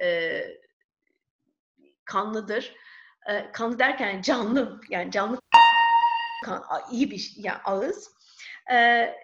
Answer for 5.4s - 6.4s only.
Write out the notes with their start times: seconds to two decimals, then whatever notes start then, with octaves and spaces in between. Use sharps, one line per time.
5.54 A#5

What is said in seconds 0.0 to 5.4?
e, kanlıdır. E, kanlı derken canlı, yani canlı